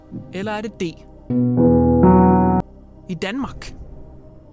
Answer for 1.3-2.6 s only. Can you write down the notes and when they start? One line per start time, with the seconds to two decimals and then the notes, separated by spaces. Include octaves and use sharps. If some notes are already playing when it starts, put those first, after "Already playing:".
Already playing: B2
1.57 E2
2.03 F#3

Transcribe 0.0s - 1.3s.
Eller er det D